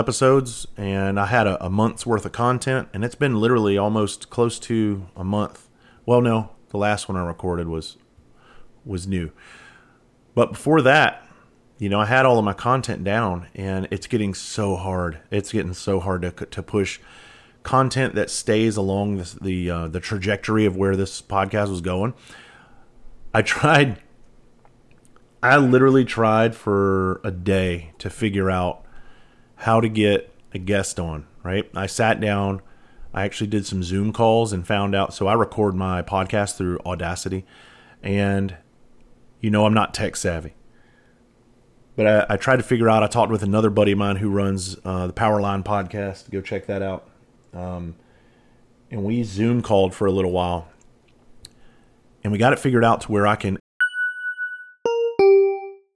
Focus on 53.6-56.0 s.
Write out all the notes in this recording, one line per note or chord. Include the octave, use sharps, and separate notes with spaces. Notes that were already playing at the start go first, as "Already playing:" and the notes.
F#6
A#4
G4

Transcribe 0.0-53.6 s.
episodes, and I had a, a month's worth of content, and it's been literally almost close to a month. Well, no, the last one I recorded was was new, but before that, you know, I had all of my content down, and it's getting so hard. It's getting so hard to to push content that stays along this, the uh, the trajectory of where this podcast was going. I tried. I literally tried for a day to figure out how to get a guest on. Right, I sat down. I actually did some Zoom calls and found out. So I record my podcast through Audacity, and you know I'm not tech savvy but I, I, tried to figure out. I talked with another buddy of mine who runs uh, the Powerline podcast. Go check that out. Um, and we Zoom called for a little while, and we got it figured out to where I can